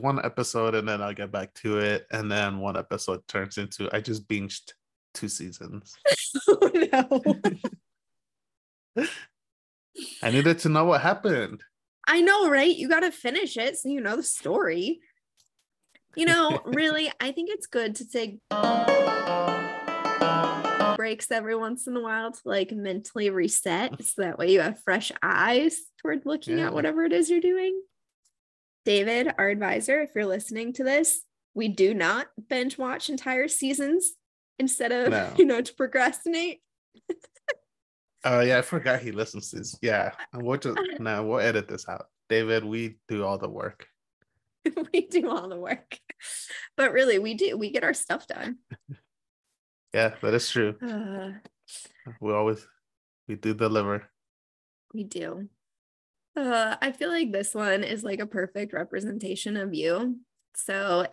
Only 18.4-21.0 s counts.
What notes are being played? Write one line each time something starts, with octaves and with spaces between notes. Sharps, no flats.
G#3
A#3
C#5
A4
F3
A4
E4
A4
E3
G#4
A4
G#3